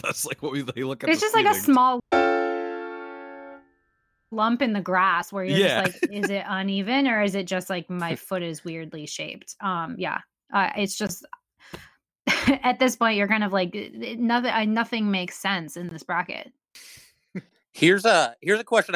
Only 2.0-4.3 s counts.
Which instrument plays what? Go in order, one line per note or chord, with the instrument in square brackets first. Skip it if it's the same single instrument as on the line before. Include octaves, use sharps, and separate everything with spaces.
[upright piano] C#4 F4 A4 G5 A5